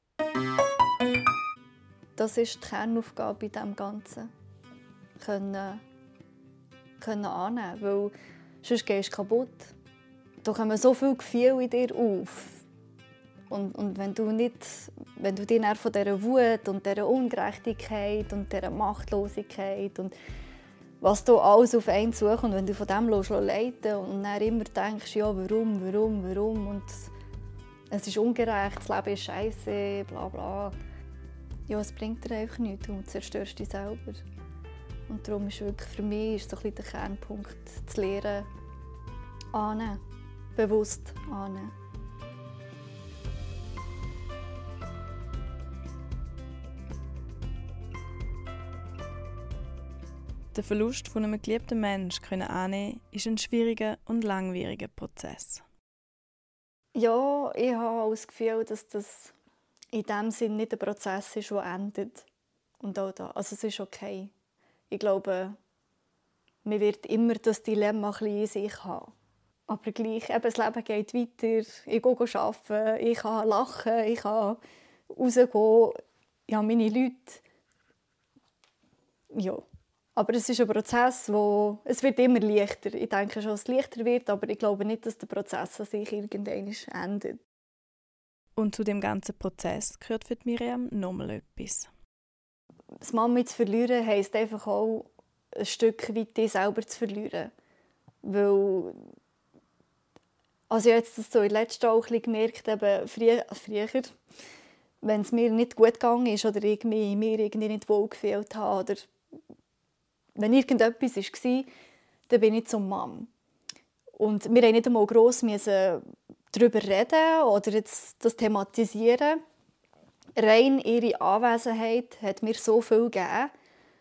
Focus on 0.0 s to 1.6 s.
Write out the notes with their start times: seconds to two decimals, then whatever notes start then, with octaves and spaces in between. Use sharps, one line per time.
0.19 D#4
0.35 C3
0.59 C#5
0.80 B5
1.00 B3
1.14 D7
1.27 D#6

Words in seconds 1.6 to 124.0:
Das ist die Kernaufgabe in dem Ganzen. Können, können annehmen, weil sonst gehst du kaputt. Da kommen so viele Gefühle in dir auf. Und, und wenn du nicht, wenn du dich von dieser Wut und dieser Ungerechtigkeit und dieser Machtlosigkeit und was du alles auf einen suchst und wenn du von dem leiten und dann immer denkst, ja, warum, warum, warum und es ist ungerecht, das Leben ist scheiße, bla bla. Ja, es bringt dir einfach nichts, du zerstörst dich selber. Und darum ist wirklich für mich ist so ein der Kernpunkt, zu lernen, annehmen, bewusst annehmen. Den Verlust von einem geliebten Menschen können annehmen, ist ein schwieriger und langwieriger Prozess. Ja, ich habe das Gefühl, dass das in dem Sinn nicht ein Prozess ist, der endet. Und auch da. Also es ist okay. Ich glaube, man wird immer das Dilemma in sich haben. Aber gleich, eben, das Leben geht weiter. Ich gehe arbeiten, ich kann lachen, ich kann rausgehen. Ich habe meine Leute. Ja. Aber es ist ein Prozess, wo es wird immer leichter. Ich denke schon, dass es leichter wird, aber ich glaube nicht, dass der Prozess an sich irgendwann endet. Und zu dem ganzen Prozess gehört für Miriam nochmal etwas. Das Mami zu verlieren heisst einfach auch, ein Stück weit dich selber zu verlieren. Weil also ich habe das so in letzter auch gemerkt, eben früher, früher wenn es mir nicht gut gegangen ist oder ich mich mir irgendwie nicht wohl gefühlt habe oder wenn irgendetwas war, dann bin ich zum Mom. Und wir mussten nicht einmal gross darüber reden oder jetzt das thematisieren. Rein ihre Anwesenheit hat mir so viel gegeben.